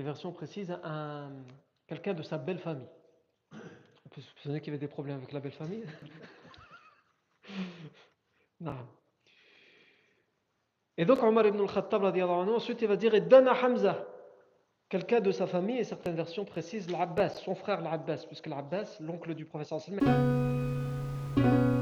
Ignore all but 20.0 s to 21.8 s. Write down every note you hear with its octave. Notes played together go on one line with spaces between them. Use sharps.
C#4
C#3 B3
B2 C#4
B3
C#4